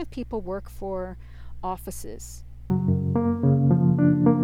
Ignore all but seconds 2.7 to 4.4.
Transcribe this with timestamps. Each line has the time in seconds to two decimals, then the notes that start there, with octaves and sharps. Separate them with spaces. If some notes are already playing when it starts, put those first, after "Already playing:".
Already playing: F#2 C#3 F#3
2.88 F#2
3.16 A#3
3.43 C#3
3.71 F3
3.99 D4
4.26 A#3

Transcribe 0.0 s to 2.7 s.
of people work for offices